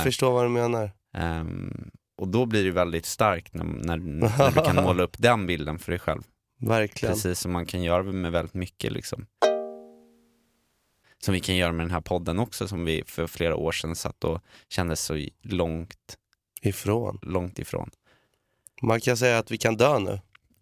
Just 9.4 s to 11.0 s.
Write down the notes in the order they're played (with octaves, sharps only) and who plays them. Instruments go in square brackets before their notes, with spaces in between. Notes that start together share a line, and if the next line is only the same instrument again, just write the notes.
[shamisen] A#3 G4 D#5